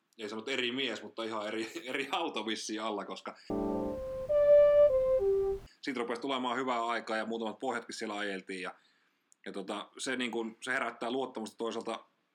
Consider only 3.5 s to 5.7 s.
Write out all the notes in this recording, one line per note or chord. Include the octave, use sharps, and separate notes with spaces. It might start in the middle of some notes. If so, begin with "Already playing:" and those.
Already playing: A2 G3 D4
C5
D5
C5
G4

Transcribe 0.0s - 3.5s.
ei sanot eri mies, mutta ihan eri, eri auto vissiin alla, koska